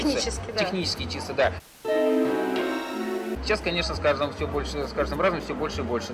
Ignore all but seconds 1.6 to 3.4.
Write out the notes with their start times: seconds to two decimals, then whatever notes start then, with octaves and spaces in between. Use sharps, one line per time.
1.85 C4 D#4 E4 A4 D#5
2.25 G3 C#4 F#4
2.58 C4 F4 C#5 A#5 E6 A#6
2.89 A3 F#4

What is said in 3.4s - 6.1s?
Сейчас, конечно, с каждым все больше, с каждым разом все больше и больше.